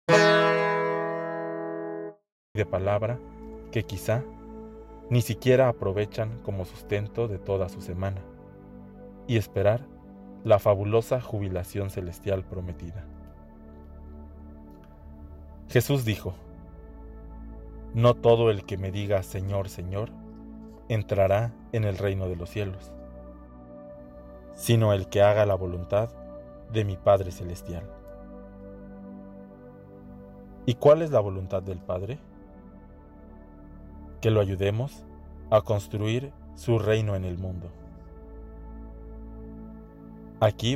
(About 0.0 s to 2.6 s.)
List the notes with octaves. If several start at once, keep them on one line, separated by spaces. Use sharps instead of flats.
E3 G#3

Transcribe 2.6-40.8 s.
de palabra que quizá ni siquiera aprovechan como sustento de toda su semana, y esperar la fabulosa jubilación celestial prometida. Jesús dijo, No todo el que me diga Señor, Señor, entrará en el reino de los cielos, sino el que haga la voluntad de mi Padre Celestial. ¿Y cuál es la voluntad del Padre? Que lo ayudemos a construir su reino en el mundo. Aquí